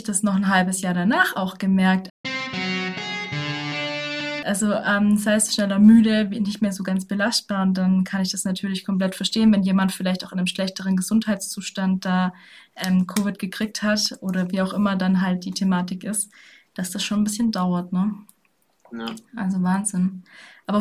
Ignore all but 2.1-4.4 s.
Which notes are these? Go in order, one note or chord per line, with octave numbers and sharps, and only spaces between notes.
C4
F#3
G#4
D3
D4
D4